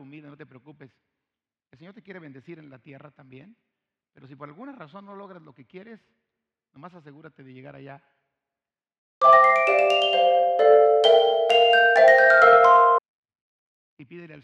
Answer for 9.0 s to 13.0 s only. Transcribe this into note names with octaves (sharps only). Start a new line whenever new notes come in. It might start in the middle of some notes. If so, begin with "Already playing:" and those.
C5 E5 G5 D6
A#6
C7
D7
G4 D5 F5 E7
E7
F7
G7
C5 F5
A4 D5 F5
A#4 E5 G5 G7
A#4 F5 F7
G6
C5 E5 G5 A6
A#6
G6
F6
A#4 F5 E6
C6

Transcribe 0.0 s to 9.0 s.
humilde, no te preocupes. El Señor te quiere bendecir en la tierra también. Pero si por alguna razón no logras lo que quieres, nomás asegúrate de llegar allá